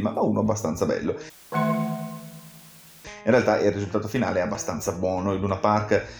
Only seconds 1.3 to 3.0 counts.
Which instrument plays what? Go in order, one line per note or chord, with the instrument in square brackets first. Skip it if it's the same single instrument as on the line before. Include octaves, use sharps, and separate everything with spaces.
[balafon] D#3 E3 A3 E5 C6